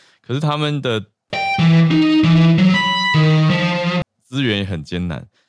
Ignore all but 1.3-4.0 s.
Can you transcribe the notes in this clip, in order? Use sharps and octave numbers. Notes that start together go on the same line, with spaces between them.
G5
E3
D#4
E3
F#3
B5
D#3
F3